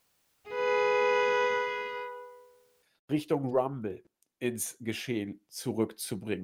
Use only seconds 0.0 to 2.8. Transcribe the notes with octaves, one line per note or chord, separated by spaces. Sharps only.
G#4 B4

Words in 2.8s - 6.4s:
Richtung Rumble ins Geschehen zurückzubringen.